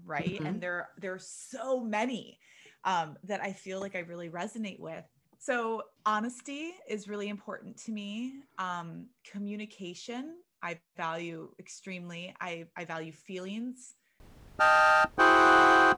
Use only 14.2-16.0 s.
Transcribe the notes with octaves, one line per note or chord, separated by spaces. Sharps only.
D#5 G5 A5 F6
E4 F#4 G#4 C5 F#5 G5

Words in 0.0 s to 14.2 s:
right? Mm-hmm. And there there are so many um, that I feel like I really resonate with. So honesty is really important to me. Um, communication I value extremely. I I value feelings.